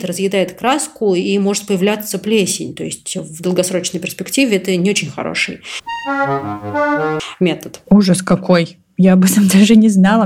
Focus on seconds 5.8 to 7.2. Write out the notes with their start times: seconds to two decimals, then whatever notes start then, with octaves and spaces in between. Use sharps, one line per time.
5.87 A#5
6.06 C#4
6.24 C#3
6.40 G#2
6.60 G#2
6.73 D4
6.96 D#3